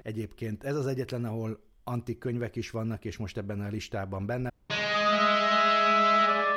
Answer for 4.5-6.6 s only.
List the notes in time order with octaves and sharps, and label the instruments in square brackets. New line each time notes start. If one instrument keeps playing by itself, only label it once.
[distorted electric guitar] G#3
[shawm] D#6
E5
D5